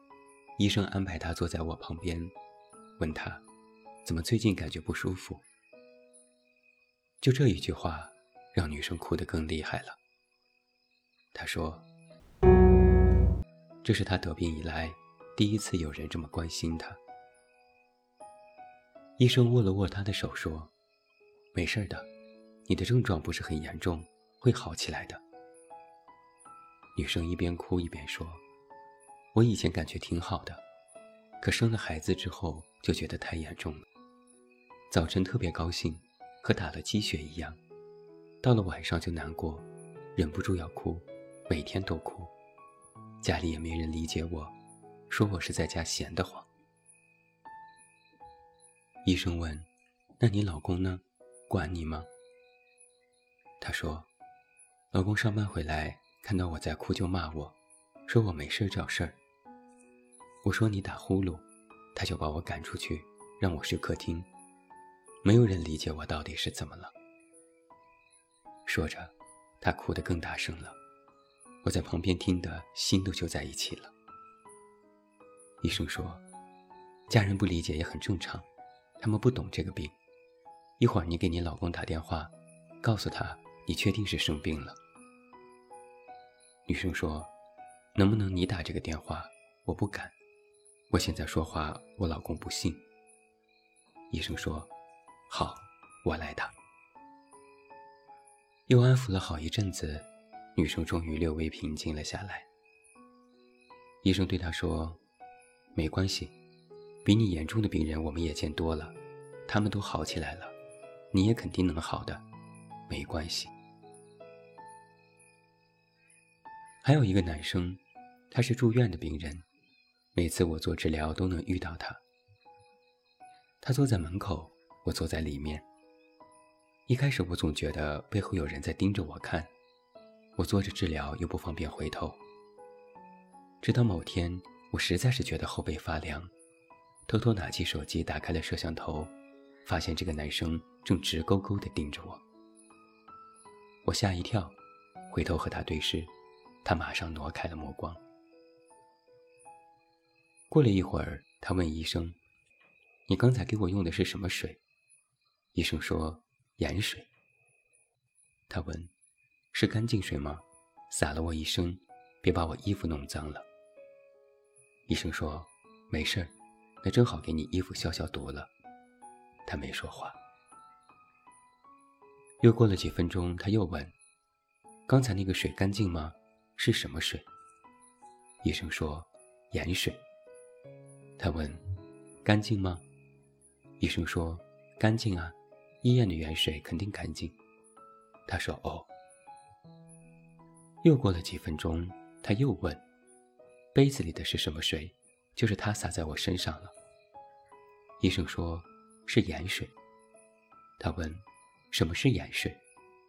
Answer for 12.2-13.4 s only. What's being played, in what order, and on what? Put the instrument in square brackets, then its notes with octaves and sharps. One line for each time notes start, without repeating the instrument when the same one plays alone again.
[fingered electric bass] B1 F2 [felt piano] F#3